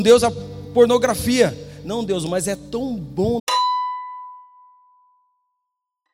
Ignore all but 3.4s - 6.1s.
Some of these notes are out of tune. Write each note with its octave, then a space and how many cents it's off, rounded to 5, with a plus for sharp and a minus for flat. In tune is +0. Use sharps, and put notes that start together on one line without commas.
B5 +15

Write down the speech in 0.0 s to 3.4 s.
Deus a pornografia. Não, Deus, mas é tão bom